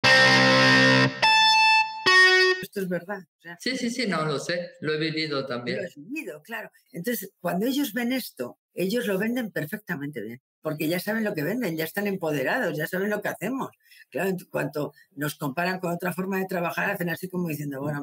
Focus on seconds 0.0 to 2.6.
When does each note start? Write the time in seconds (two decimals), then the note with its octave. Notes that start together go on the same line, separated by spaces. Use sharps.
0.04 C2 C4
1.24 A5
2.07 F#4